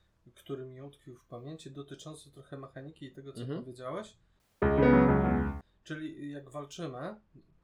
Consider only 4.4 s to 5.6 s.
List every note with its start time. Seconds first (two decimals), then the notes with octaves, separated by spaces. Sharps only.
4.62 C#2 G#3
4.78 C#3 B3
4.93 F#3
5.08 C#2
5.24 E2